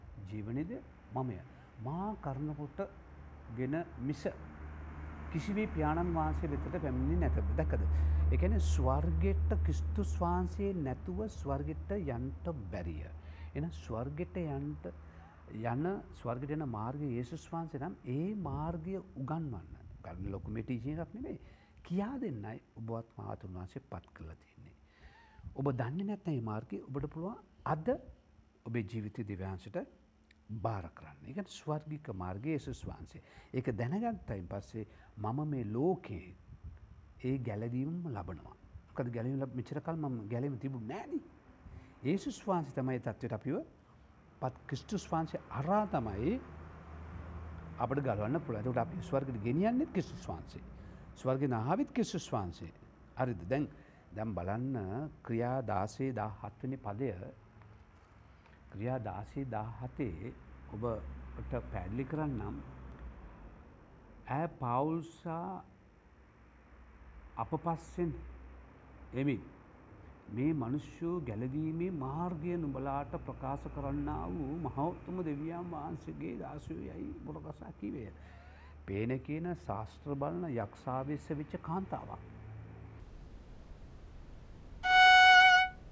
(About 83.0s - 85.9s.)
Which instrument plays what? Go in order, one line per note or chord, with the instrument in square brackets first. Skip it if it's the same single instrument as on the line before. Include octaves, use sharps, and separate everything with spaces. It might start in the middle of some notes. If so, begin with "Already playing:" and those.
[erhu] F#5